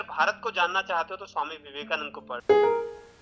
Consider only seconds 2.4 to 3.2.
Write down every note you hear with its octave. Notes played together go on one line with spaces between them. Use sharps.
G#4
A#4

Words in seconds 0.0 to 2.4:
भारत को जानना चाहते हो तो स्वामी विवेकानंद को पढ़